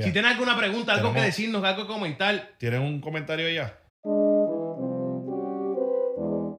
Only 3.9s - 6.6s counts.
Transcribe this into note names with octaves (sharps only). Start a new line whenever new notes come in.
G#3 D4 D#5
E3
C3 F3 G3 C4
G3 C#4 F#4 G4
C4 B4 C5
E2 G#3 D4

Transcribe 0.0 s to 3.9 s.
Si tienen alguna pregunta, algo que decirnos, algo que comentar. ¿Tienes un comentario ya?